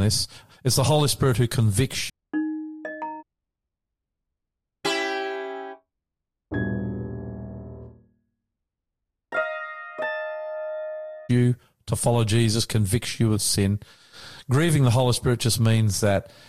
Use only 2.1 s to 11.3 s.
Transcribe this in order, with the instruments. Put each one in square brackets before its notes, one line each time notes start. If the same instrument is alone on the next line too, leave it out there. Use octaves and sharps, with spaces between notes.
[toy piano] D#4
D#5
A#5
[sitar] C#4 E4 G4
[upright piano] D#1 A#1 G2 B2 G#6
[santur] D#5 F5 A#5
D#5 A5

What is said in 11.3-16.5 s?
you to follow Jesus, convicts you of sin. Grieving the Holy Spirit just means that